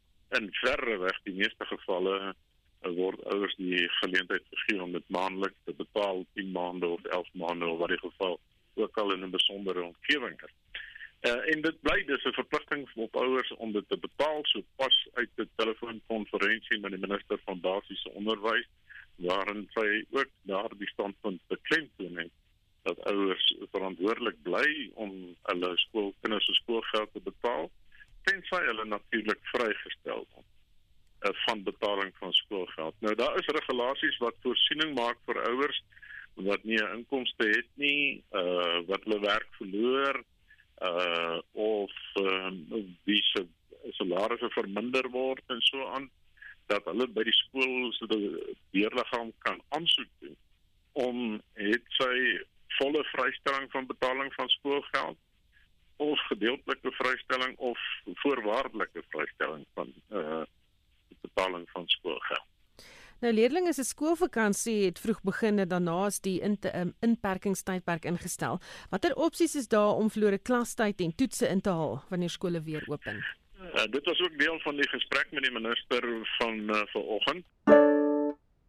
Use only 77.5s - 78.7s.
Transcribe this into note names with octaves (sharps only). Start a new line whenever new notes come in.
D4 A4 C#5 D5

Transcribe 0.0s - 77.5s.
in verre weg die meeste gevalle uh, word ouers die geleentheid gegee om dit maandeliks te betaal 10 maande of 11 maande of wat die geval ook al in 'n besondere omgewing is. Uh, en dit bly dus 'n verpligting op ouers om dit te betaal so pas uit 'n telefoonkonferensie met die minister van basiese onderwys waarin sy ook daardie standpunt beklemtoon het dat ouers verantwoordelik bly om hulle skoolkinders se skoolgeld te betaal tensy hulle natuurlik vrygestel word uh, van betaling van skoolgeld. Nou daar is regulasies wat voorsiening maak vir ouers wat nie 'n inkomste het nie, uh wat hulle werk verloor uh of uh, wie se salarisse verminder word en so aan dat hulle by die skool se beheerliggaam kan aansoek doen om het sy volle vrystelling van betaling van skoolgeld of gedeeltelike vrystelling of voorwaardelike vrystelling van uh betaling van skoolgeld. Nou leerlinge se skoolvakansie het vroeg begin en daarna is die in um, inperkingstydperk ingestel. Watter opsies is daar om verlore klastyd en toetse in te haal wanneer skole weer open? Uh, dit was ook deel van die gesprek met die minister van uh, vanoggend.